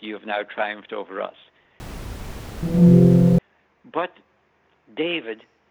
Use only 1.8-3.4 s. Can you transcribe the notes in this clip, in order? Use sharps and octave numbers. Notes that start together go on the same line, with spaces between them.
E3
F3
C3